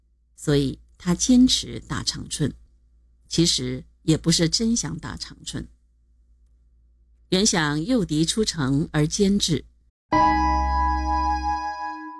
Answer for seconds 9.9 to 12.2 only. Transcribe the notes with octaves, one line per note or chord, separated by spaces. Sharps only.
C2 D#4 G#5 B5